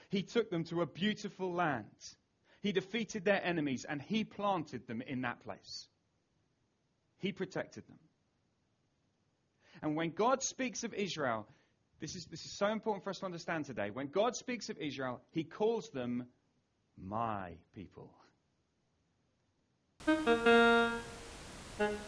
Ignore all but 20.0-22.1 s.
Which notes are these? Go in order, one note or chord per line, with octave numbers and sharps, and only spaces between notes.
D#4
A#3
A#3
G#3